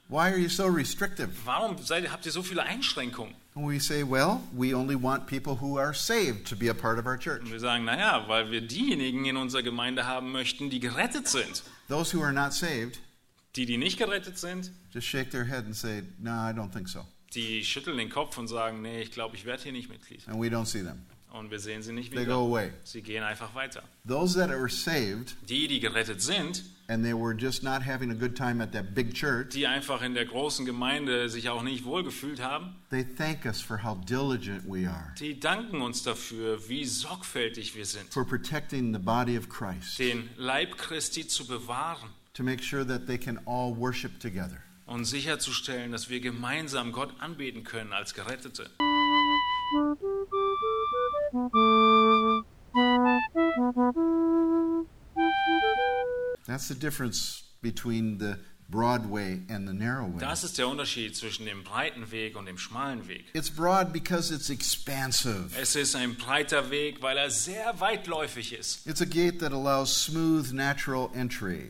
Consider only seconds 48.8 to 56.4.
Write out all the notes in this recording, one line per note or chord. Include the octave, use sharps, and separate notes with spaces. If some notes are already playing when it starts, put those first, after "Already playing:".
Already playing: D4 B5
D4
G4
G4 D6
A4
B4
D5
B3
A3 D6
B3 B5
A5
E4 E5
B3
B3
E4
E4 G5
E4
A4
B4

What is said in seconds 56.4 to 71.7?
That's the difference between the broad way and the narrow way. Das ist der Unterschied zwischen dem breiten Weg und dem schmalen Weg. It's broad because it's expansive. Es ist ein breiter Weg, weil er sehr weitläufig ist. It's a gate that allows smooth, natural entry.